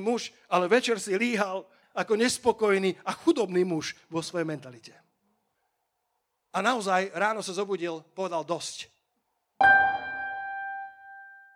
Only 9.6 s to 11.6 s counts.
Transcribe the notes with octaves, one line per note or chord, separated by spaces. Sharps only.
G5 G6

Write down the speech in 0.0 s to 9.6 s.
muž, ale večer si líhal ako nespokojný a chudobný muž vo svojej mentalite. A naozaj ráno sa zobudil, povedal dosť.